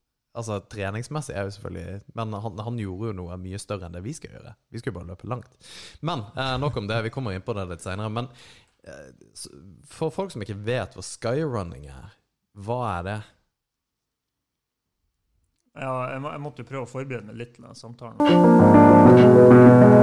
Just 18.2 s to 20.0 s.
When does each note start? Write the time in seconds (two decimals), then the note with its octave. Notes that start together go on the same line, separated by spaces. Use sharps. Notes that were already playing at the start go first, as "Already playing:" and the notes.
Already playing: D4
18.29 F3
18.44 A#3
18.59 G#2
18.74 D4
18.89 F3
19.05 B2
19.20 G#3
19.36 B3
19.51 B2
19.66 B2
19.81 G#3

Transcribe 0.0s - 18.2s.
Altså, treningsmessig er jo selvfølgelig Men han, han gjorde jo noe mye større enn det vi skal gjøre. Vi skal jo bare løpe langt. Men eh, nok om det. Vi kommer inn på det litt seinere. Men eh, for folk som ikke vet hva skyrunning er, hva er det? Ja, jeg, må, jeg måtte prøve å forberede meg litt til den samtalen.